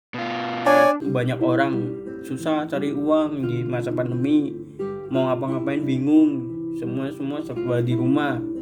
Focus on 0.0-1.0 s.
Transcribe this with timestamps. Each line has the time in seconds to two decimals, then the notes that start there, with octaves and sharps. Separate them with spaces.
0.14 B2 F4
0.66 D4 C#5 D5 G#5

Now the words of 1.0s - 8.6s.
banyak orang susah cari uang di masa pandemi mau ngapa-ngapain bingung semua semua serba di rumah